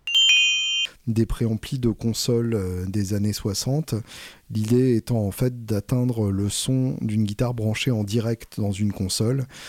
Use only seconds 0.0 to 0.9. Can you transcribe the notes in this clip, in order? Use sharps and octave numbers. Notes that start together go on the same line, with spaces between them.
F7
G7
F7
D#7
F7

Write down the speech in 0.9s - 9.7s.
des préamplis de consoles des années 60. L'idée étant en fait d'atteindre le son d'une guitare branchée en direct dans une console,